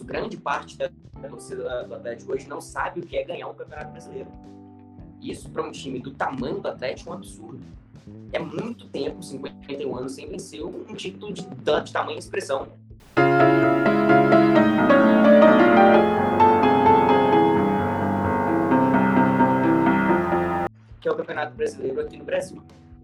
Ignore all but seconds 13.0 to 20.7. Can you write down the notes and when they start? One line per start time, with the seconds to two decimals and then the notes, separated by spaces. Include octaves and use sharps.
13.17 C#3 F4 F5
13.39 C#3 E4 E5
13.63 C#3
13.86 G#3 E4 E5
14.09 C#3 F4 F5
14.32 G#3 E4 E5
14.55 A2 D#4 D#5
14.78 B1
14.90 C#4 C#5
15.01 A3
15.24 A3 D4 D5
15.41 D#4 D#5
15.47 B1
15.59 F4 F5
15.71 A3
15.76 G4 G5
15.94 F2 G#4 G#5
16.17 G1
16.40 G1 A4 A5
16.62 C3 G#4 G#5
16.86 G1 A4 A5
17.09 C3 G#4 G#5
17.32 E3 G#4 G#5
17.56 G2
17.79 G1
18.01 G2
18.24 G1
18.48 E3
18.71 C3
18.94 C2
19.16 C3
19.39 C3
19.63 E3
19.86 C2
20.09 F2
20.32 F2